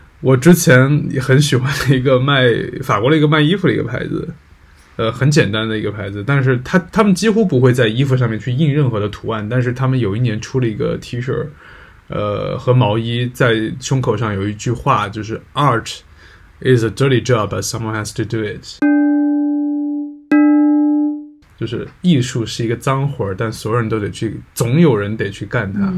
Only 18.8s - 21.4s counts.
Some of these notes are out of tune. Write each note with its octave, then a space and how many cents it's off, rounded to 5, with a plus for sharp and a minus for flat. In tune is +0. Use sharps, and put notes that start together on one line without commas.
D4 -5
D4 +20